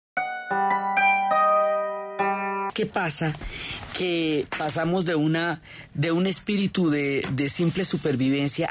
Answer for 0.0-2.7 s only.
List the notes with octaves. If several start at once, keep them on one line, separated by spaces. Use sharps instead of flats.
F#5
G3
B5
G5
D#5
G3